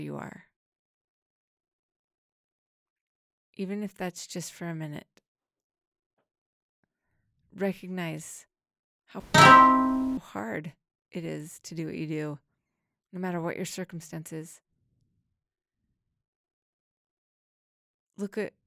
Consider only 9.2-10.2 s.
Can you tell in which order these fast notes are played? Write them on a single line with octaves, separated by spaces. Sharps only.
D#4 E4 G4 C4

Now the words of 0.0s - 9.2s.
you are even if that's just for a minute. Recognize how